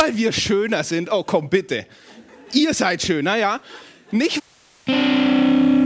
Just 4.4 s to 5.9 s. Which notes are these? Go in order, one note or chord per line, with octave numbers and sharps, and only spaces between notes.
C4 D4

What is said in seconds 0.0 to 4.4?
weil wir schöner sind, oh komm bitte, ihr seid schöner, ja, nicht